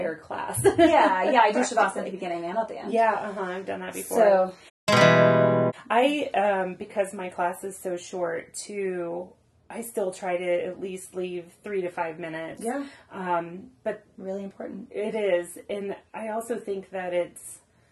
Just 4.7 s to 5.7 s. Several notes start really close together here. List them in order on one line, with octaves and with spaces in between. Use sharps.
G#3 B2 G3 E3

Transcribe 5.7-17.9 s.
I, um, because my class is so short, too, I still try to at least leave three to five minutes. Yeah. Um, but Really important. it is, and I also think that it's